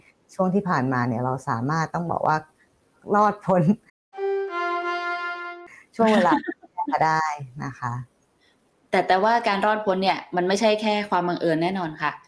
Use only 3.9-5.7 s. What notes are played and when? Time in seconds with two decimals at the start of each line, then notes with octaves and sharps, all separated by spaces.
4.15 G4
4.50 F4
4.84 F4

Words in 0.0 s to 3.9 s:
ช่วงที่ผ่านมาเนี่ยเราสามารถต้องบอกว่ารอดพ้น